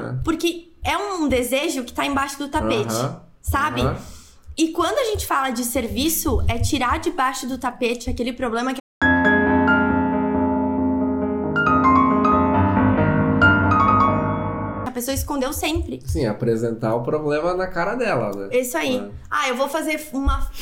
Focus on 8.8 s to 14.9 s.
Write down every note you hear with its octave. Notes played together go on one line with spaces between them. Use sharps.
F2 G#6
G#3 G#6
F2
G#3 F6
F2
G#3
F2
G#3
F2
G#3
G#3
D#3
F6
F2 D#6
F2 C6
C#6
G#3
D#6
F2
G2
G#1
D#3
G#1
G2 F6
G2
D#6
C#6
G#1 D#6
C#6
D#3